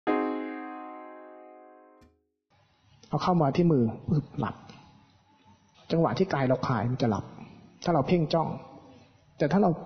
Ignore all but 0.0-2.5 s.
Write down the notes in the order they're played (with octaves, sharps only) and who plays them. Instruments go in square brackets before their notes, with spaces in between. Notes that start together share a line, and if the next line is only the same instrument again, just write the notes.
[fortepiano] C4 D#4 F#4 G#4